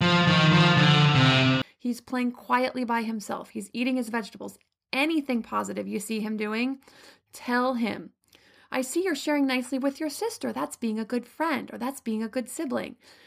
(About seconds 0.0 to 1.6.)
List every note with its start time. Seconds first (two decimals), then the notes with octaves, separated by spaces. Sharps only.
0.01 F3
0.27 D#3
0.52 F3
0.77 D3
1.15 C3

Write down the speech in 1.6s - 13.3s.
He's playing quietly by himself. He's eating his vegetables. Anything positive you see him doing, tell him. I see you're sharing nicely with your sister. That's being a good friend, or that's being a good sibling.